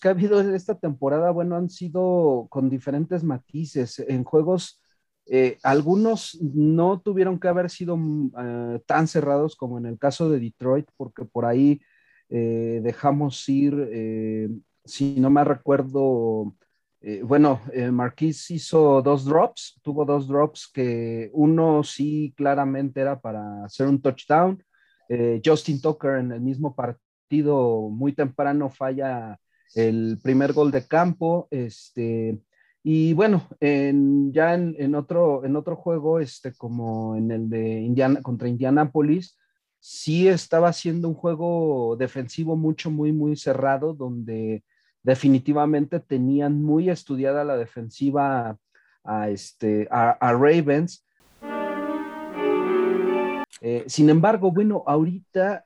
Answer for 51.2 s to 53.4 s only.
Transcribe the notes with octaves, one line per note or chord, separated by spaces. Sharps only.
G3 A#3 D4 D#4
D#4
D#3 F#3 D4 G#4 D5
F#3 G3 A#3 B3 E4 G4
C#4 D5 A5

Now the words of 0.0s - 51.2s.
que ha habido en esta temporada, bueno, han sido con diferentes matices en juegos eh, algunos no tuvieron que haber sido tan cerrados como en el caso de Detroit, porque por ahí eh, dejamos ir, si no me recuerdo, bueno, Marquis hizo dos drops, tuvo dos drops que uno sí claramente era para hacer un touchdown. Justin Tucker en el mismo partido muy temprano falla el primer gol de campo. Este, y bueno, ya en, otro, en otro juego, este, como en el de Indiana, contra Indianapolis, sí estaba siendo un juego defensivo mucho, muy, muy cerrado, donde definitivamente tenían muy estudiada la defensiva a, este, Ravens.